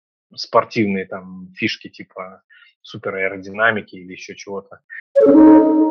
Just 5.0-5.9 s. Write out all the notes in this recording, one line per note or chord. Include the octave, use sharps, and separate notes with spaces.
C#5
A4
C#4
D#4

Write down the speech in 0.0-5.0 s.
спортивные там фишки типа супер аэродинамики или еще чего-то.